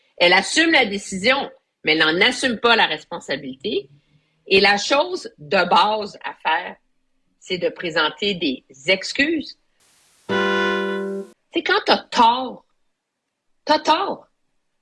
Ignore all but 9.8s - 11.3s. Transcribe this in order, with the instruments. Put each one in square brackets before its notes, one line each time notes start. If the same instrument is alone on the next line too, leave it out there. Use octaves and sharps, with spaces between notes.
[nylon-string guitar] G3 [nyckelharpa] F4 B4